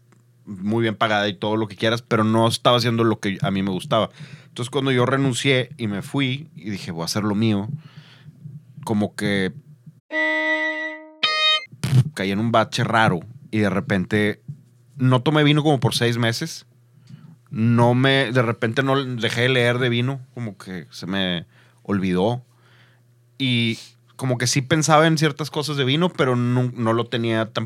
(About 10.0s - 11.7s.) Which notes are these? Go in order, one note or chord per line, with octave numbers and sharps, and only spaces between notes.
D#4 B6
D#5 C7